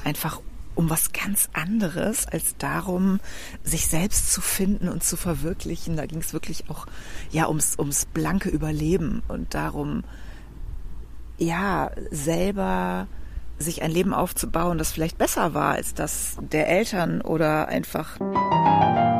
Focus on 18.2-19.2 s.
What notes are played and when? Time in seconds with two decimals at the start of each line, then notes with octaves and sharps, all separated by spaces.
18.21 G3
18.35 G3 B5
18.51 E3 A#5
18.66 G2 G#5
18.81 A#2 G5
18.96 A#2 F5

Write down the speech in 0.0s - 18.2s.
einfach um was ganz anderes als darum, sich selbst zu finden und zu verwirklichen. Da ging es wirklich auch ja ums ums blanke Überleben und darum ja selber sich ein Leben aufzubauen, das vielleicht besser war als das der Eltern oder einfach